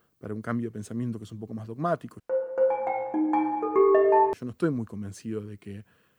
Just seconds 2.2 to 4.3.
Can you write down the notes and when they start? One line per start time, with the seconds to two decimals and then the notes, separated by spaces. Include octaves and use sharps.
2.29 C5
2.58 C5
2.70 G#5
2.87 G5
3.14 D#4
3.33 G#5
3.62 A4
3.76 G4
3.95 D#5
4.12 A5